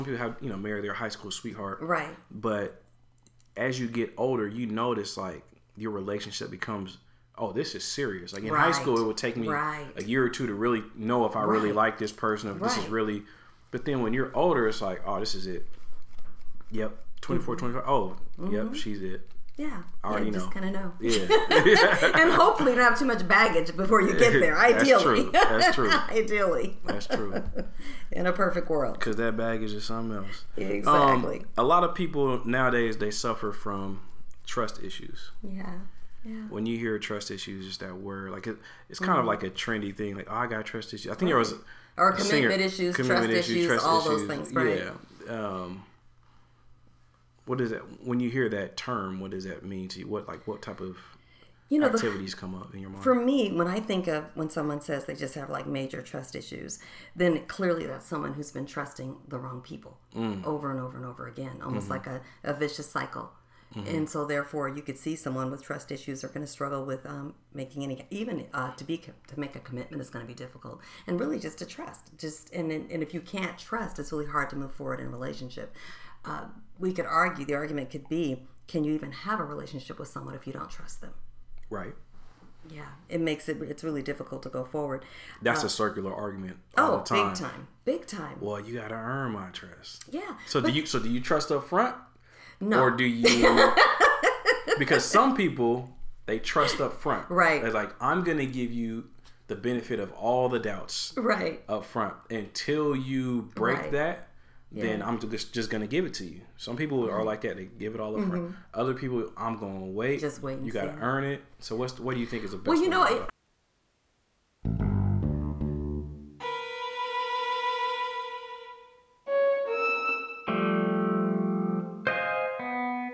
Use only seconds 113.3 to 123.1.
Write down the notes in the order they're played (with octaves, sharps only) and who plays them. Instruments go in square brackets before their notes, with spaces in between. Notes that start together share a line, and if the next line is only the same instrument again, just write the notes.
[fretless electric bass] A1
G1
D2
D2
[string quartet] A#4 B4
[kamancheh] C#5
A#4 E6
[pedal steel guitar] F3 G3 A3
C5 D#5 F5 G#5
B3